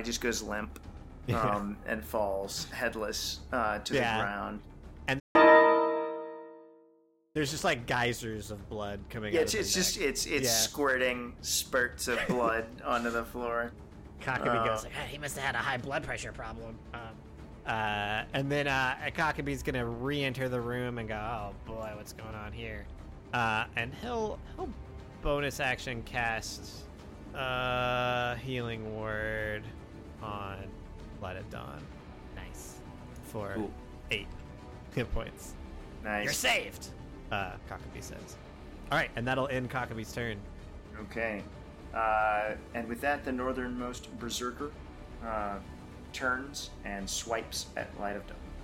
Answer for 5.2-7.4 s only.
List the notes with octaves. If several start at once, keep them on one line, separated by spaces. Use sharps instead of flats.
E4 A#4 D#5 A5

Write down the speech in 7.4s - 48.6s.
there's just like geysers of blood coming Yeah, out it's, of it's just it's it's Yeah. squirting spurts of blood onto the floor. Cockabee uh, goes like, "Ah, he must have had a high blood pressure problem. Um, Uh, and then uh, Cockabee's gonna re-enter the room and go, "Oh boy, what's going on here?" Uh, and he'll he'll bonus action cast uh, healing word on Light of Dawn. Nice for Cool. eight hit points. Nice. you're saved. Uh, Cockabee says. All right, and that'll end Cockabee's turn. Okay. Uh, and with that, the northernmost berserker uh, turns and swipes at Light of Dawn.